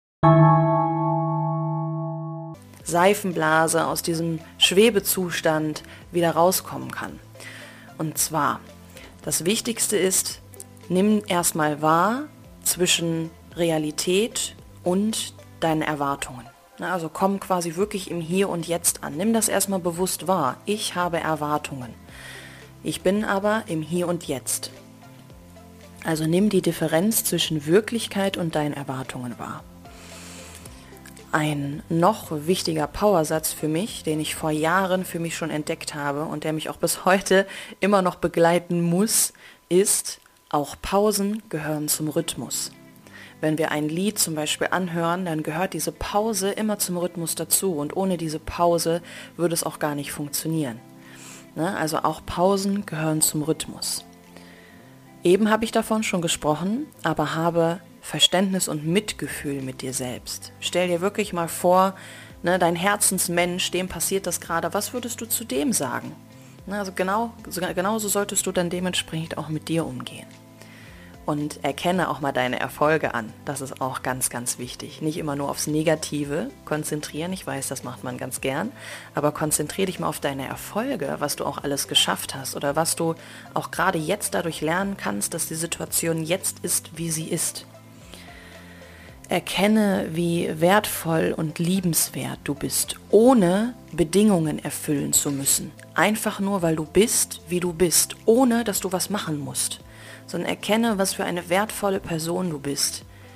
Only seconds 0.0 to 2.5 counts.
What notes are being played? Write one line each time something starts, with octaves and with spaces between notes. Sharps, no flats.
D#3 E4 E5 G#5 A5 C#6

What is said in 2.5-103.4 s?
Seifenblase, aus diesem Schwebezustand wieder rauskommen kann. Und zwar, das Wichtigste ist, nimm erstmal wahr zwischen Realität und deinen Erwartungen. Also komm quasi wirklich im Hier und Jetzt an. Nimm das erstmal bewusst wahr. Ich habe Erwartungen. Ich bin aber im Hier und Jetzt. Also nimm die Differenz zwischen Wirklichkeit und deinen Erwartungen wahr. Ein noch wichtiger Powersatz für mich, den ich vor Jahren für mich schon entdeckt habe und der mich auch bis heute immer noch begleiten muss, ist, auch Pausen gehören zum Rhythmus. Wenn wir ein Lied zum Beispiel anhören, dann gehört diese Pause immer zum Rhythmus dazu und ohne diese Pause würde es auch gar nicht funktionieren. Ne? Also auch Pausen gehören zum Rhythmus. Eben habe ich davon schon gesprochen, aber habe Verständnis und Mitgefühl mit dir selbst. Stell dir wirklich mal vor, ne, dein Herzensmensch, dem passiert das gerade, was würdest du zu dem sagen? Ne, also genau, genauso solltest du dann dementsprechend auch mit dir umgehen und erkenne auch mal deine Erfolge an. Das ist auch ganz, ganz wichtig. Nicht immer nur aufs Negative konzentrieren. Ich weiß, das macht man ganz gern. Aber konzentriere dich mal auf deine Erfolge, was du auch alles geschafft hast oder was du auch gerade jetzt dadurch lernen kannst, dass die Situation jetzt ist, wie sie ist. Erkenne, wie wertvoll und liebenswert du bist, ohne Bedingungen erfüllen zu müssen. Einfach nur, weil du bist, wie du bist, ohne dass du was machen musst sondern erkenne, was für eine wertvolle Person du bist,